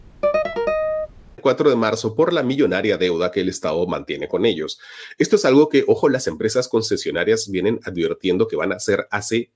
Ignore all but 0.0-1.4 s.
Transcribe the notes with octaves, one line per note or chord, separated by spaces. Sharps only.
D5
D#5
E5
A#4
D#5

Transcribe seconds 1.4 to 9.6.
4 de marzo por la millonaria deuda que el Estado mantiene con ellos. Esto es algo que, ojo, las empresas concesionarias vienen advirtiendo que van a hacer hace